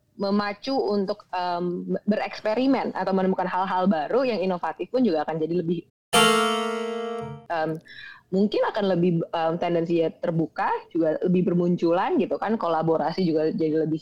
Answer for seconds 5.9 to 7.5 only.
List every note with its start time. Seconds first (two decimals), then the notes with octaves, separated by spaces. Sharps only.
6.13 A3 A#3 A4 F5 A5